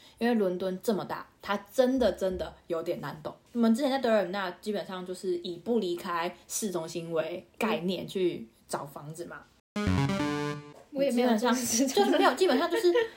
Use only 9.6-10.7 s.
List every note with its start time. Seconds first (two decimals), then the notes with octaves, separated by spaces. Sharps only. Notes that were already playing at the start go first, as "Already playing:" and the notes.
9.76 G#3
9.87 F#2
9.98 C#3
10.09 G3
10.20 D3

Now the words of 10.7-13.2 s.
我也没有基本上就是没有，基本上就是